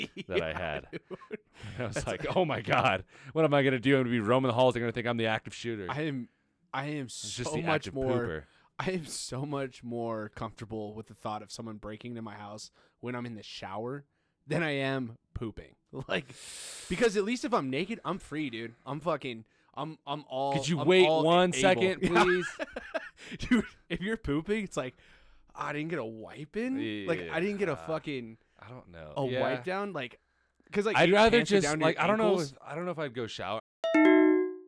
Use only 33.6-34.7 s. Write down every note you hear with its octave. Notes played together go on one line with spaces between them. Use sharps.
E5
D#4
F#4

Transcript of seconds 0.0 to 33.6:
that I had. I was like, "Oh my god, what am I gonna do? I'm gonna be roaming the halls. They're gonna think I'm the active shooter." I am I am It's so much more pooper. I am so much more comfortable with the thought of someone breaking into my house when I'm in the shower than I am pooping. Like because at least if I'm naked, I'm free, dude. I'm fucking I'm I'm all Could you I'm wait one able. second, please? dude, if you're pooping, it's like I didn't get a wipe in. Like I didn't get a fucking I don't know. a Yeah. wipe down. Like because like I'd rather just down like I don't know. If, I don't know if I'd go shower.